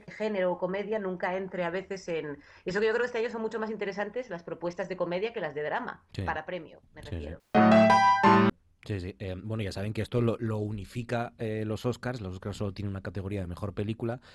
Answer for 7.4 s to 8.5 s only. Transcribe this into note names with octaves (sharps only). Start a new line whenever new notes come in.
A2 F#3 A3 D#5 F#5
E5 G5
G5 B5
A2 G3 A5 C6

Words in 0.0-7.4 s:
que género o comedia nunca entre a veces en. y Eso que yo creo que este año son mucho más interesantes las propuestas de comedia que las de drama, Sí. para premio, me sí. refiero.